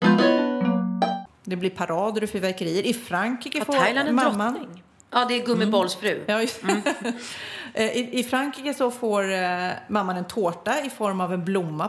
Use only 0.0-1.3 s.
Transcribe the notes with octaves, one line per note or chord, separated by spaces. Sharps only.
F3 G#3 B3 F4 G6
B3 E4 F4 C#5 D#5
D4
F#3 A#3
G5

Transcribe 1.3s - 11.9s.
Det blir parader och fyrverkerier. I Frankrike får Thailand mamman... drottning? Ja, det är Gummibolls fru. Ja, just. Eh, I, I Frankrike så får eh, mamman en tårta i form av en blomma